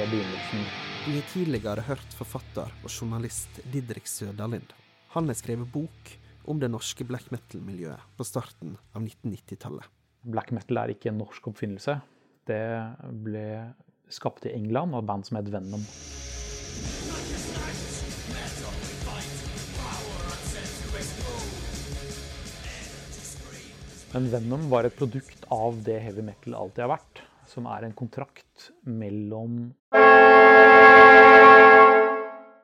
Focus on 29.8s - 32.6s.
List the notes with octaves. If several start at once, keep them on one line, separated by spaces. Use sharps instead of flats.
A3 C4 C#4 C#5